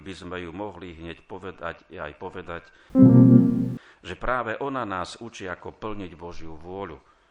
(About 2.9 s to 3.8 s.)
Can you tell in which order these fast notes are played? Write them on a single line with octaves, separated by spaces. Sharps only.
C4 G3 B2 F3 A#3